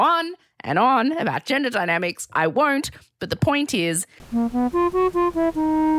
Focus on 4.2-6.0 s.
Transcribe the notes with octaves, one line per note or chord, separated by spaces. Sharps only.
A#3
B3
F4
F#4
F4
E4
D#4